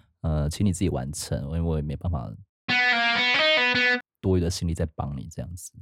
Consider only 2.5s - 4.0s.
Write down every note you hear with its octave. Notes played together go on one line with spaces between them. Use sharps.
B3
A#3
B3
C#4
D#4
B3
B3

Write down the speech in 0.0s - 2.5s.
呃，请你自己完成，因为我也没办法